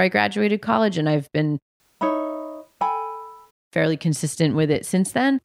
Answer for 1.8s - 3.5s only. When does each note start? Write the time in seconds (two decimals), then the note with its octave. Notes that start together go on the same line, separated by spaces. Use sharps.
2.01 D#4 C#5 E5 B5
2.81 A4 G5 G#5 B5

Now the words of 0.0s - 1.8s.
I graduated college and I've been